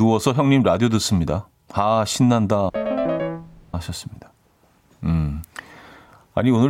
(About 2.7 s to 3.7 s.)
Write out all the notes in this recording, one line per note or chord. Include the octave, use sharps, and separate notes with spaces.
A3 C#5 D#5
C#5 D#5
C4
D5 E5
E3 C#5 D#5
E3 C#5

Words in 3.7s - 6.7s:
하셨습니다. 음. 아니, 오늘